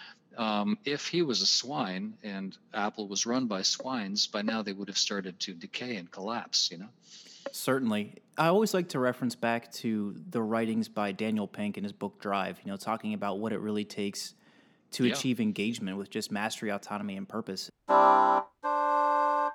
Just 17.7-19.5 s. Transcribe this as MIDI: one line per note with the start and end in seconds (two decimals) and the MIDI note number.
17.89 18.38 55
17.89 18.38 60
17.89 18.38 62
17.89 18.38 64
18.64 19.48 62
18.64 19.48 72